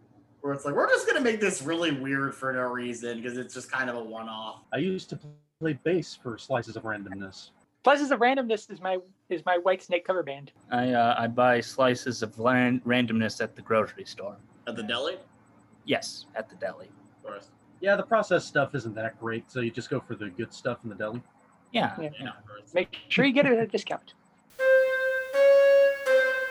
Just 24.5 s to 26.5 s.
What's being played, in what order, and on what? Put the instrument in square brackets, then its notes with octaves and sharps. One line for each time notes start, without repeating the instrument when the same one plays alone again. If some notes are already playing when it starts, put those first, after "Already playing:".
[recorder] C5
C#5
C5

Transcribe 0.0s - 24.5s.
where it's like we're just gonna make this really weird for no reason because it's just kind of a one off. I used to play bass for slices of randomness. Slices of Randomness is my is my Whitesnake cover band. I uh, I buy slices of land randomness at the grocery store. At the deli, Yes, at the deli. course. Yeah, the processed stuff isn't that great, so you just go for the good stuff in the deli. Yeah, Yeah. Yeah. Make sure you get it at a discount.